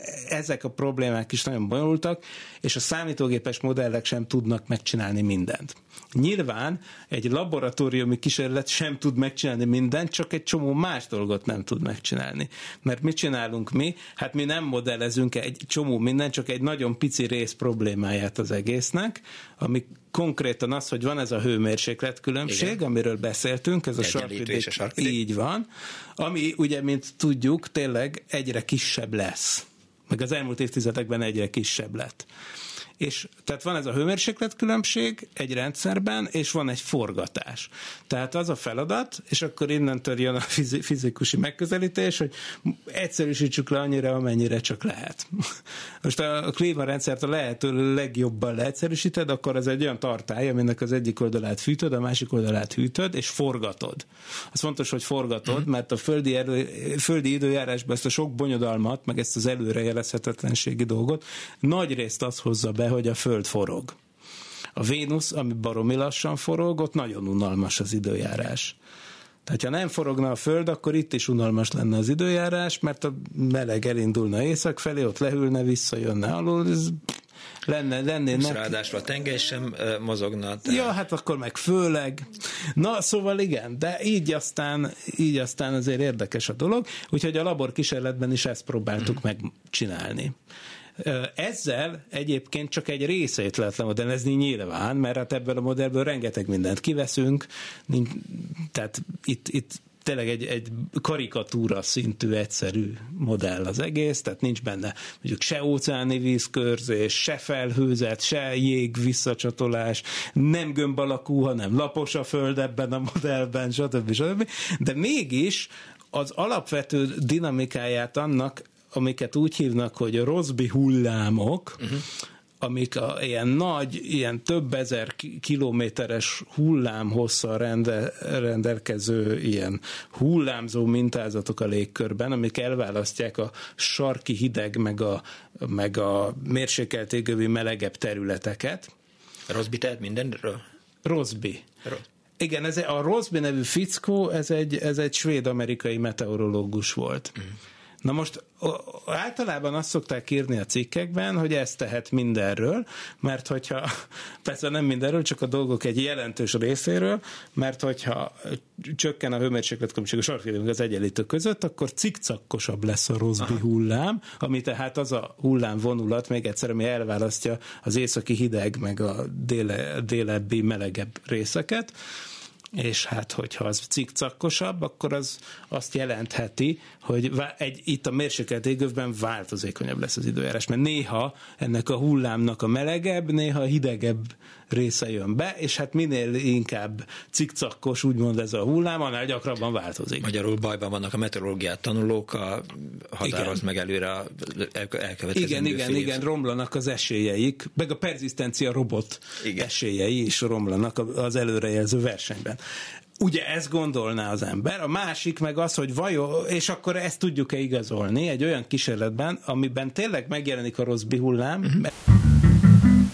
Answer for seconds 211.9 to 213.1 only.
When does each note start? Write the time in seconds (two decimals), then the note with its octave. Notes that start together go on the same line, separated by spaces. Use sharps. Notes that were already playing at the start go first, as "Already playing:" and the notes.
212.08 B1 G#2 E3 F#3
212.20 G1 D2
212.43 B1 G2 E3
212.63 A2 E3 G3
212.81 E1 G3 B3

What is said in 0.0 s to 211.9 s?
ezek a problémák is nagyon bonyolultak, és a számítógépes modellek sem tudnak megcsinálni mindent. Nyilván egy laboratóriumi kísérlet sem tud megcsinálni mindent, csak egy csomó más dolgot nem tud megcsinálni. Mert mit csinálunk mi? Hát mi nem modellezünk egy csomó mindent, csak egy nagyon pici rész problémáját az egésznek, ami konkrétan az, hogy van ez a hőmérséklet különbség, Igen. amiről beszéltünk, ez a sarkvidék, így van, ami ugye, mint tudjuk, tényleg egyre kisebb lesz. Meg az elmúlt évtizedekben egyre kisebb lett és tehát van ez a hőmérséklet különbség egy rendszerben, és van egy forgatás. Tehát az a feladat, és akkor innentől jön a fizikusi megközelítés, hogy egyszerűsítsük le annyira, amennyire csak lehet. Most a klímarendszert a lehető legjobban leegyszerűsíted, akkor ez egy olyan tartály, aminek az egyik oldalát fűtöd, a másik oldalát hűtöd, és forgatod. Az fontos, hogy forgatod, mhm. mert a földi, elő, földi időjárásban ezt a sok bonyodalmat, meg ezt az előrejelezhetetlenségi dolgot nagy részt az hozza be, hogy a Föld forog. A Vénusz, ami baromi lassan forog, ott nagyon unalmas az időjárás. Tehát, ha nem forogna a Föld, akkor itt is unalmas lenne az időjárás, mert a meleg elindulna észak felé, ott lehűlne, visszajönne alul, ez lenne, lennének. ráadásul a tengely sem mozogna. Tehát... Ja, hát akkor meg főleg. Na, szóval igen, de így aztán, így aztán azért érdekes a dolog, úgyhogy a labor kísérletben is ezt próbáltuk mm. megcsinálni. Ezzel egyébként csak egy részét lehet lemodellezni nyilván, mert hát ebből a modellből rengeteg mindent kiveszünk, tehát itt, itt tényleg egy, egy karikatúra szintű egyszerű modell az egész, tehát nincs benne mondjuk se óceáni vízkörzés, se felhőzet, se jég visszacsatolás, nem gömb alakú, hanem lapos a föld ebben a modellben, stb. stb. De mégis az alapvető dinamikáját annak amiket úgy hívnak, hogy Rosby hullámok, uh-huh amik a, ilyen nagy, ilyen több ezer kilométeres hullám hosszal rende, rendelkező ilyen hullámzó mintázatok a légkörben, amik elválasztják a sarki hideg meg a, meg a mérsékelt égövi melegebb területeket. Rosby tehet mindenről? Rosby. Ro- igen, ez a Rosby nevű fickó, ez egy, ez egy svéd-amerikai meteorológus volt. Mm. Na most általában azt szokták írni a cikkekben, hogy ezt tehet mindenről, mert hogyha, persze nem mindenről, csak a dolgok egy jelentős részéről, mert hogyha csökken a hőmérsékletkülönbség a sarkvidék az egyenlítő között, akkor cikcakkosabb lesz a Rossby hullám, ami tehát az a hullám vonulat, még egyszer, ami elválasztja az északi hideg, meg a déle, délebbi melegebb részeket, és hát hogyha az cikcakkosabb, akkor az azt jelentheti, hogy egy, itt a mérsékelt égövben változékonyabb lesz az időjárás, mert néha ennek a hullámnak a melegebb, néha a hidegebb része jön be, és hát minél inkább cikcakkos, úgymond ez a hullám, annál gyakrabban változik. Magyarul bajban vannak a meteorológiát tanulók, a határoz igen. meg előre a elkövetkező Igen, igen, fél. igen, romlanak az esélyeik, meg a perzisztencia robot igen. esélyei is romlanak az előrejelző versenyben. Ugye ezt gondolná az ember, a másik meg az, hogy vajon, és akkor ezt tudjuk-e igazolni egy olyan kísérletben, amiben tényleg megjelenik a rossz bihullám, uh-huh.